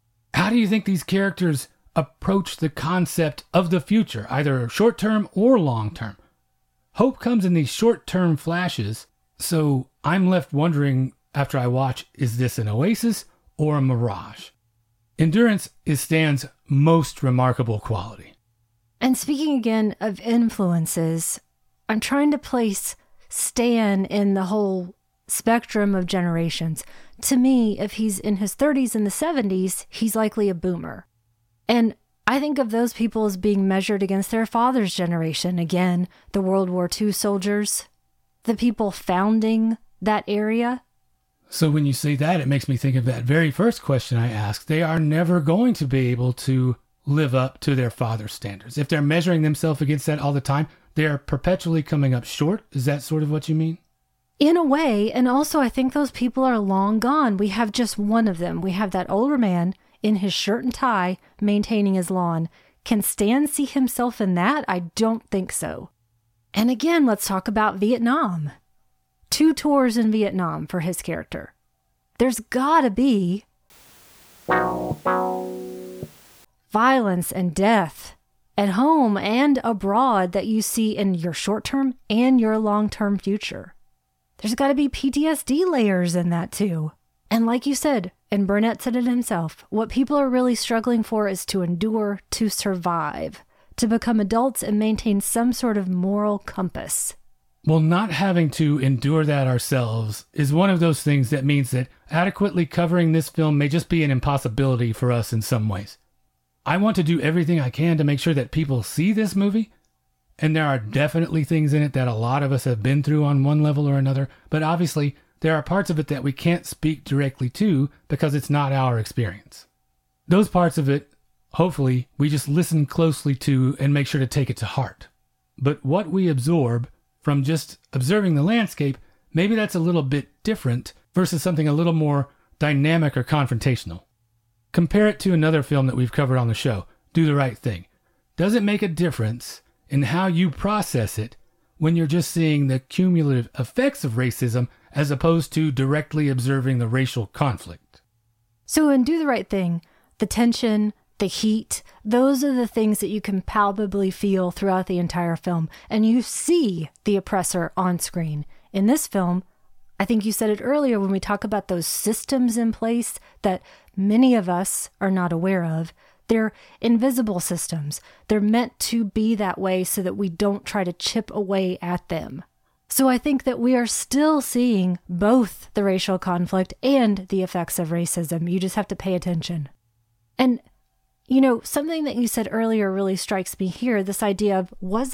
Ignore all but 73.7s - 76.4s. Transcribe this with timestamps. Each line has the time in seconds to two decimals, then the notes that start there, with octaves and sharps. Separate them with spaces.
74.49 B1 B2 F3 D#4 F#4 G#4
75.05 F#3 B3 C#4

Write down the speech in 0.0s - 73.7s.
How do you think these characters approach the concept of the future, either short term or long term. Hope comes in these short term flashes, so I'm left wondering after I watch is this an oasis or a mirage? Endurance is Stan's most remarkable quality. And speaking again of influences, I'm trying to place Stan in the whole spectrum of generations. To me, if he's in his 30s and the 70s, he's likely a boomer. And I think of those people as being measured against their father's generation. Again, the World War II soldiers, the people founding that area. So when you say that, it makes me think of that very first question I asked. They are never going to be able to live up to their father's standards. If they're measuring themselves against that all the time, they are perpetually coming up short. Is that sort of what you mean? In a way, and also I think those people are long gone. We have just one of them. We have that older man in his shirt and tie maintaining his lawn. Can Stan see himself in that? I don't think so. And again, let's talk about Vietnam. Two tours in Vietnam for his character. There's gotta be